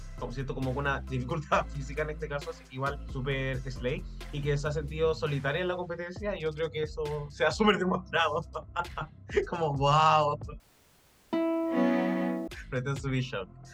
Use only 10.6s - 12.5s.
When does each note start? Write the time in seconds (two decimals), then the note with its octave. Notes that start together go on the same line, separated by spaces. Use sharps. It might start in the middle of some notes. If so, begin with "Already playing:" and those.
11.33 E4
11.69 F#3 B3 C#4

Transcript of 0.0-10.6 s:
como siento como una dificultad física en este caso, así que igual super slay y que se ha sentido solitaria en la competencia y yo creo que eso se ha súper demostrado como wow